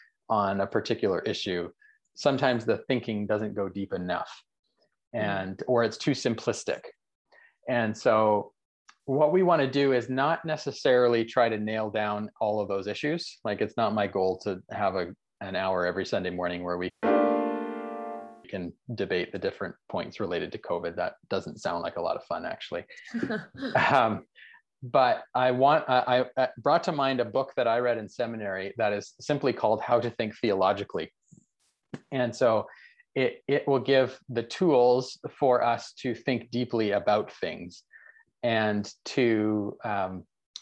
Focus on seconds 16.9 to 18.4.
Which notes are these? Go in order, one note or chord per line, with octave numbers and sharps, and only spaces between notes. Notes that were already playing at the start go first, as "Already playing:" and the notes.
A3 A#3 D4 F4 G4